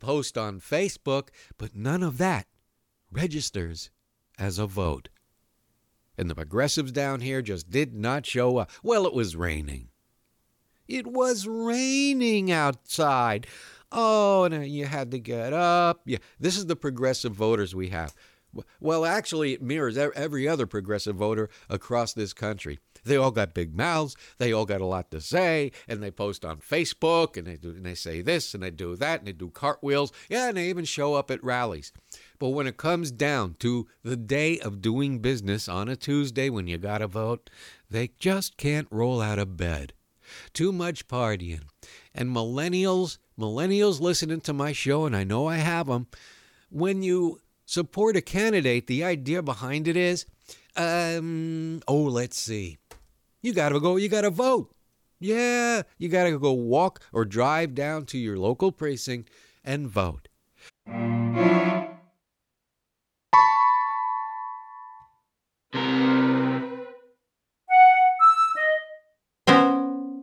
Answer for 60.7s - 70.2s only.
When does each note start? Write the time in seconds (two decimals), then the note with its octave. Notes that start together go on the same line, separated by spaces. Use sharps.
60.89 A#2 G3
61.36 F3 F#3 D4 E4 F4 C#5
63.33 A5 B5 C#6
65.74 C3 C4 A#4 B4
67.68 F#5
68.19 E6
68.57 D#5
69.47 B3 C#4 A#4 C5